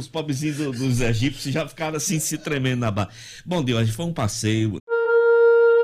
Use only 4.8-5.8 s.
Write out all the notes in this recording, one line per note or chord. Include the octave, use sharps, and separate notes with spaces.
A#4
A#4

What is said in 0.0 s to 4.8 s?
os pobrezinhos do- dos egípcios já ficaram assim se tremendo na barra. Bom, Deus, foi um passeio,